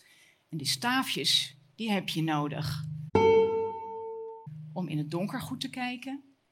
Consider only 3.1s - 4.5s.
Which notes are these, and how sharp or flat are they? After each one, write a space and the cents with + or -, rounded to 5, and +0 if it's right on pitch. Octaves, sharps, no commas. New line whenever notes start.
A4 +35